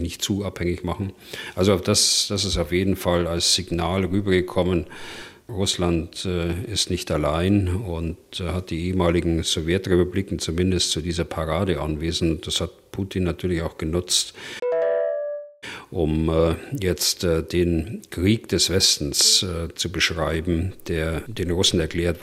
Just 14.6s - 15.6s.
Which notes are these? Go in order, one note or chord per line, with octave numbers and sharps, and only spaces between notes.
B4
E5
D5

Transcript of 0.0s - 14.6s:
nicht zu abhängig machen. Also das, das ist auf jeden Fall als Signal rübergekommen. Russland ist nicht allein und hat die ehemaligen Sowjetrepubliken zumindest zu dieser Parade anwesend. Das hat Putin natürlich auch genutzt,